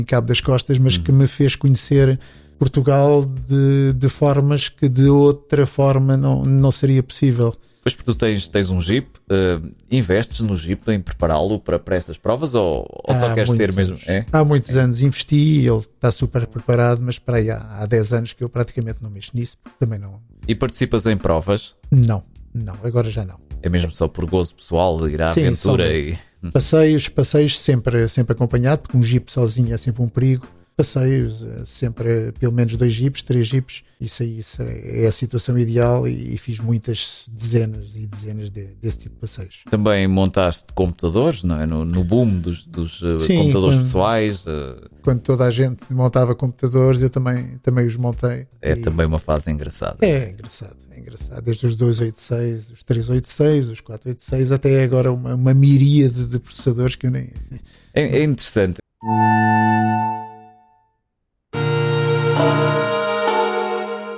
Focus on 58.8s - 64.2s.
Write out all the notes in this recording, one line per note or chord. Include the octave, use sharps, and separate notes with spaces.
A2 F#5 A5
A#2 D3 A#4
G#3 D4 E4
F#4 A4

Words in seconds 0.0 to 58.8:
cabo das costas, mas uhum. que me fez conhecer Portugal de, de formas que de outra forma não, não seria possível. Pois porque tu tens, tens um Jeep, uh, investes no Jeep em prepará-lo para, para estas provas ou, ou só queres ter mesmo? É? Há muitos é. anos investi, ele está super preparado, mas para aí há, há 10 anos que eu praticamente não mexo nisso, porque também não. E participas em provas? Não, não, agora já não. É mesmo só por gozo pessoal, de ir à Sim, aventura e. Passeios, passeios sempre, sempre acompanhado, porque um Jeep sozinho é sempre um perigo passeios, eh, sempre pelo menos dois jipes, três jipes, isso aí isso é a situação ideal e, e fiz muitas dezenas e dezenas de, desse tipo de passeios. Também montaste computadores, não é? No, no boom dos, dos eh, Sim, computadores quando, pessoais. Quando toda a gente montava computadores, eu também, também os montei. É e... também uma fase engraçada. É é engraçado. Desde os 286, os 386, os 486, até agora uma, uma miríade de processadores que eu nem é, é interessante